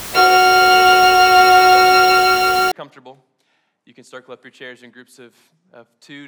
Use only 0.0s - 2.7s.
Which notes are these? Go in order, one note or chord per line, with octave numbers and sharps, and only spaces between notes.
F#4 F6